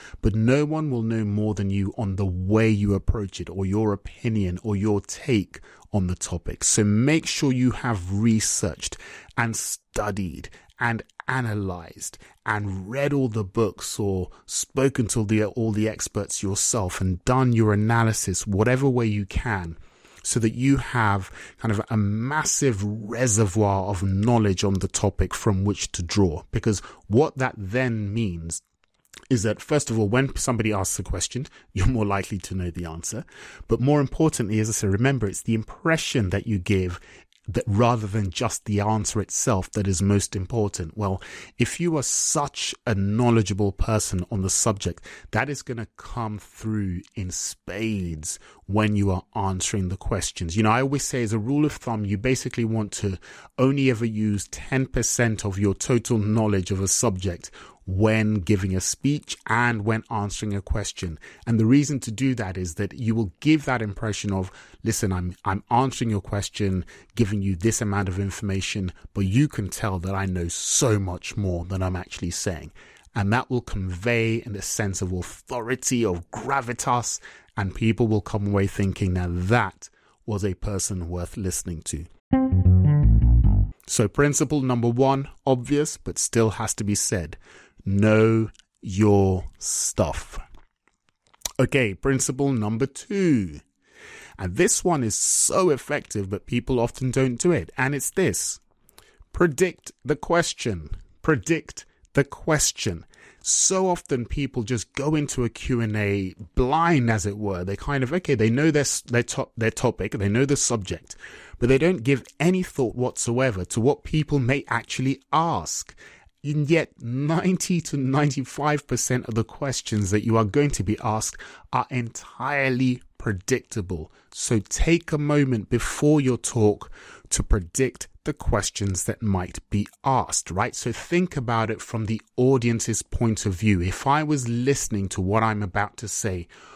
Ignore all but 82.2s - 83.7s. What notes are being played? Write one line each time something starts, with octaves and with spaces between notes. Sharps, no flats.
C4
F#2
F#2
D3
A1
A#1
G1